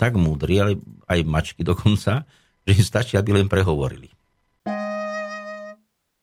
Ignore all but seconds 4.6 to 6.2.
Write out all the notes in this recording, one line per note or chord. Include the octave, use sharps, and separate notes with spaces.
G#3 D#5 F#5 G5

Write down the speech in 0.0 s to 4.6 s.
tak múdri, ale aj mačky dokonca, že im stačí, aby len prehovorili.